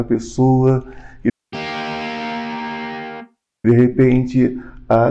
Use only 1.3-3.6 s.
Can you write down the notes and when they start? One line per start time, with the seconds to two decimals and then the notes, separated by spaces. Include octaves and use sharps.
1.53 A#3 G4